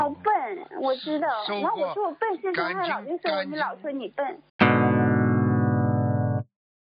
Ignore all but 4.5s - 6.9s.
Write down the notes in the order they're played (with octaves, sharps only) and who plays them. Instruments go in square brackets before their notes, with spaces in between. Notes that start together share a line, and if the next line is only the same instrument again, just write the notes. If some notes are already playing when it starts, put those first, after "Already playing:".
[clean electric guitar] G#2 B2 D3